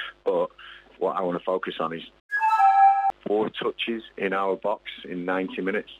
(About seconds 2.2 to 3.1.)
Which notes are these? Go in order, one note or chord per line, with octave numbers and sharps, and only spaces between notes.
G#6
A5
E6
G5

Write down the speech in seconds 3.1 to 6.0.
four touches in our box in 90 minutes.